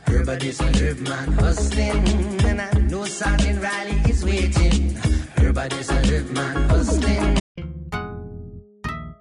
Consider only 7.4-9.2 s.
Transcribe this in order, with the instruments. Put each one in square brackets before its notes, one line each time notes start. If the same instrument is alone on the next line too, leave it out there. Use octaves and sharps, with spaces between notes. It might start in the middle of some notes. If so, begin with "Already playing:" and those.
[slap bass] D2 E3 F3
[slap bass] E1 F2 A2 [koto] G#3 F#5
[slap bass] A#1 D#2 A#2 [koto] D#5 E5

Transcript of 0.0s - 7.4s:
Her body's a herb man hustling, and I know Sergeant Riley is waiting. Her body's a herb man hustling,